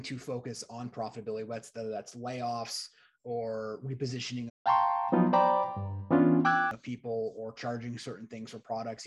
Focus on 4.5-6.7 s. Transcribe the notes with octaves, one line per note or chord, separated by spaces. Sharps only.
F5 G5 A5 A#5 C6 C#6
F3 F#3 B3 D#4 F4
C5 D5 G5 A#5 B5 D6
G2
E3 B3 C#4 D4 F4
G5 D6 E6 F#6 G#6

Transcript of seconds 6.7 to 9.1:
of people or charging certain things for products,